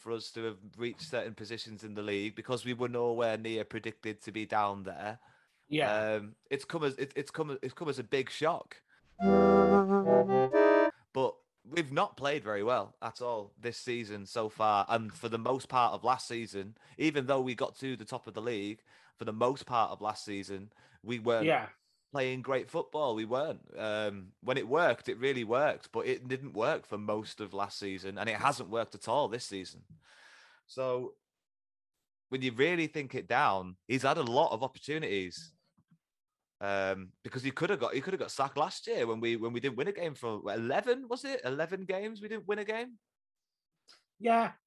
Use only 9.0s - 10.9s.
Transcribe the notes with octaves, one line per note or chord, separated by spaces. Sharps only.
E2 G3 F5
B2 E3
C3 G4
D#4 E4 G#4 D5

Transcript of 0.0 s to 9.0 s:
for us to have reached certain positions in the league, because we were nowhere near predicted to be down there, Yeah, um, it's come as it, it's come it's come as a big shock.